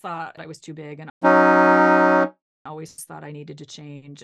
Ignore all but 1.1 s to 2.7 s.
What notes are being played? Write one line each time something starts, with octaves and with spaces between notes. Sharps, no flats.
F#3 C#4 D#4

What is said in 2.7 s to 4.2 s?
always thought I needed to change